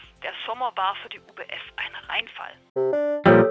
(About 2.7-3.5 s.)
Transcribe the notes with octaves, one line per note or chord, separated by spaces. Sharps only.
C3
D4
A#2 F3 G3 G4 A4 C#5 E6